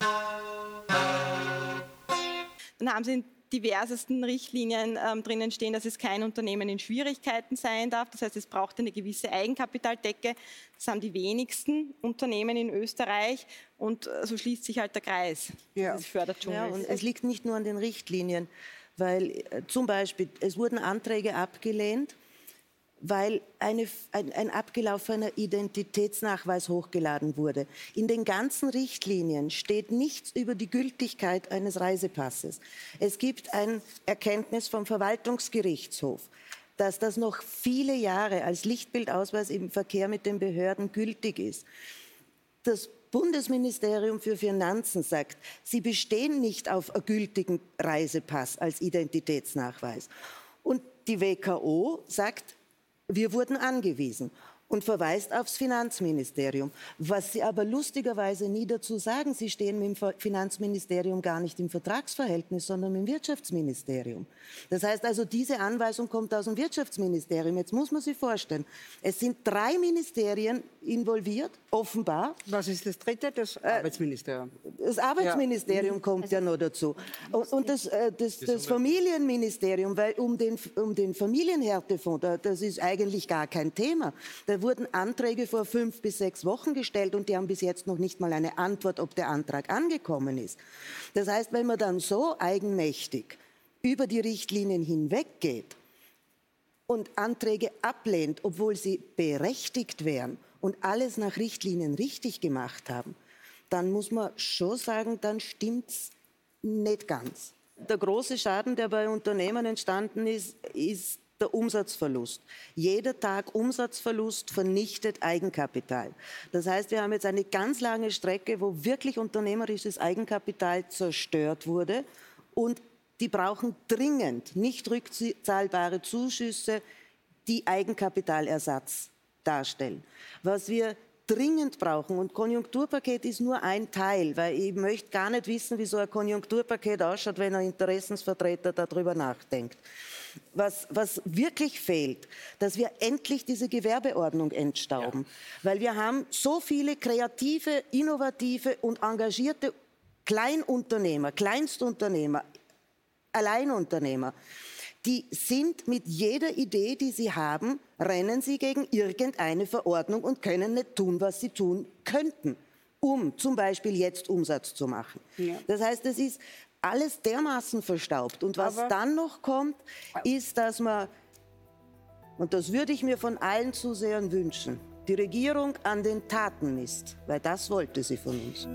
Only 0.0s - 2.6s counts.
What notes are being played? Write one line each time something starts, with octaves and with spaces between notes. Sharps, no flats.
G#3
C3 F#3
C4 F4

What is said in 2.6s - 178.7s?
Dann haben sie in diversesten Richtlinien ähm, drinnen stehen, dass es kein Unternehmen in Schwierigkeiten sein darf. Das heißt, es braucht eine gewisse Eigenkapitaldecke. Das haben die wenigsten Unternehmen in Österreich und äh, so schließt sich halt der Kreis ja. des Förderdschungels. Ja, und es liegt nicht nur an den Richtlinien, weil äh, zum Beispiel es wurden Anträge abgelehnt, weil eine, ein, ein, abgelaufener Identitätsnachweis hochgeladen wurde. In den ganzen Richtlinien steht nichts über die Gültigkeit eines Reisepasses. Es gibt ein Erkenntnis vom Verwaltungsgerichtshof, dass das noch viele Jahre als Lichtbildausweis im Verkehr mit den Behörden gültig ist. Das Bundesministerium für Finanzen sagt, sie bestehen nicht auf einem gültigen Reisepass als Identitätsnachweis. Und die WKO sagt, wir wurden angewiesen und verweist aufs Finanzministerium. Was Sie aber lustigerweise nie dazu sagen, Sie stehen mit dem Finanzministerium gar nicht im Vertragsverhältnis, sondern im Wirtschaftsministerium. Das heißt also, diese Anweisung kommt aus dem Wirtschaftsministerium. Jetzt muss man sich vorstellen, es sind drei Ministerien involviert, offenbar. Was ist das dritte? Das äh, Arbeitsministerium. Das Arbeitsministerium ja. kommt ja noch dazu. Und, und das, äh, das, das, Familienministerium, weil um den, um den Familienhärtefonds, das ist eigentlich gar kein Thema. Wurden Anträge vor fünf bis sechs Wochen gestellt und die haben bis jetzt noch nicht mal eine Antwort, ob der Antrag angekommen ist. Das heißt, wenn man dann so eigenmächtig über die Richtlinien hinweggeht und Anträge ablehnt, obwohl sie berechtigt wären und alles nach Richtlinien richtig gemacht haben, dann muss man schon sagen, dann stimmt's Nicht ganz. Der große Schaden, der bei Unternehmen entstanden ist, ist der Umsatzverlust. Jeder Tag Umsatzverlust vernichtet Eigenkapital. Das heißt, wir haben jetzt eine ganz lange Strecke, wo wirklich unternehmerisches Eigenkapital zerstört wurde und die brauchen dringend nicht rückzahlbare Zuschüsse, die Eigenkapitalersatz darstellen. Was wir dringend brauchen. Und Konjunkturpaket ist nur ein Teil, weil ich möchte gar nicht wissen, wie so ein Konjunkturpaket ausschaut, wenn ein Interessensvertreter darüber nachdenkt. Was, was wirklich fehlt, dass wir endlich diese Gewerbeordnung entstauben. Ja. Weil wir haben so viele kreative, innovative und engagierte Kleinunternehmer, Kleinstunternehmer, Alleinunternehmer die sind mit jeder Idee, die sie haben, rennen sie gegen irgendeine Verordnung und können nicht tun, was sie tun könnten, um zum Beispiel jetzt Umsatz zu machen. Ja. Das heißt, es ist alles dermaßen verstaubt. Und was Aber dann noch kommt, ist, dass man, und das würde ich mir von allen Zusehern wünschen, die Regierung an den Taten misst, weil das wollte sie von uns.